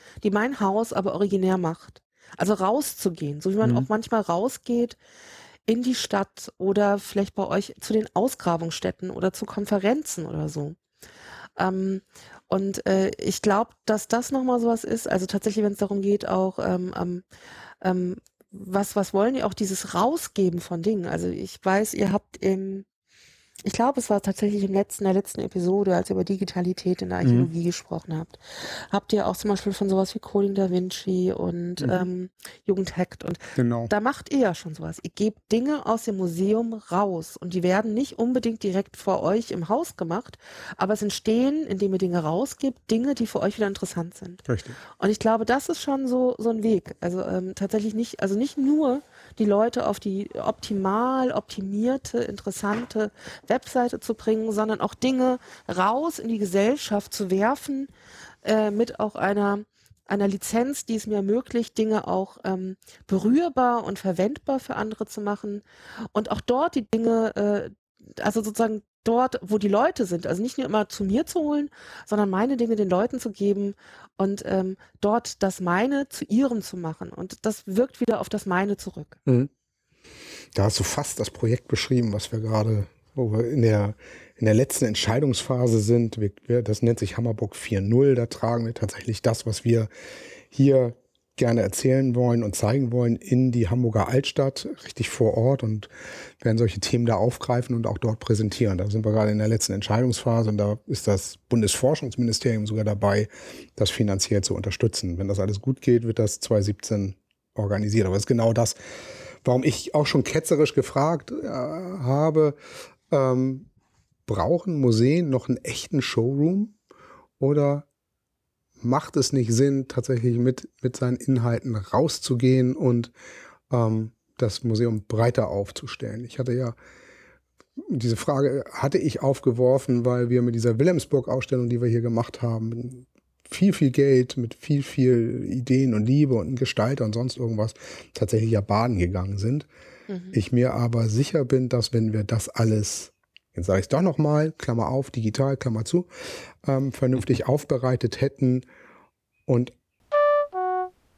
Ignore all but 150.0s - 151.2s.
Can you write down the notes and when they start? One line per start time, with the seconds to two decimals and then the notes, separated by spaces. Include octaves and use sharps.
150.12 D5
150.54 F#4